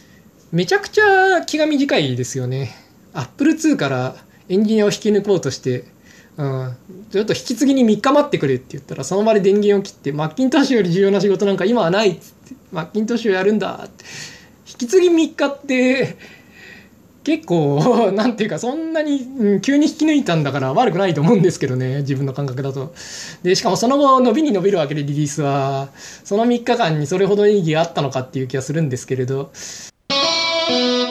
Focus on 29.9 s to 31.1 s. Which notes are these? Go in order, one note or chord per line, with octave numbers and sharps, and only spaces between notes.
C#4
E4
B3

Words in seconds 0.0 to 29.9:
う、めちゃくちゃ気が短いですよね。アップル2から エンジニアを引き抜こうとして、うん、ちょっと引き継ぎに3日待ってくれって言ったら、その場で電源を切って、マッキントッシュより重要な仕事なんか今はないっつって、マッキントッシュをやるんだって。引き継ぎ3日って、結構、 なんていうか、そんなに、急に引き抜いたんだから悪くないと思うんですけどね、自分の感覚だと。で、しかもその後、伸びに伸びるわけでリリースは、その3日間にそれほど意義があったのかっていう気がするんですけれど、